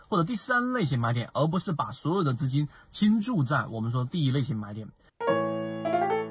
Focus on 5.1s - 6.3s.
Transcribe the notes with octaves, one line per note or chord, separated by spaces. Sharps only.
A#4
A2 E3 C#5
E4
F4
G4
A4